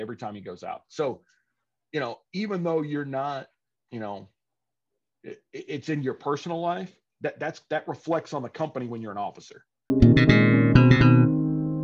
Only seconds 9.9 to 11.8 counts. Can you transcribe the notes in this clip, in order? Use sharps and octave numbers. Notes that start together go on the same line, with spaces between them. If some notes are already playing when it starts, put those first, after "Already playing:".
Already playing: C3 G#3 C#4
A#2 D#3
B2
A#2 G#3
C#4
B2 C4
C3
B2 D#3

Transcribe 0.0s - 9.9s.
every time he goes out. So, you know, even though you're not, you know, it, it's in your personal life, that that's that reflects on the company when you're an officer.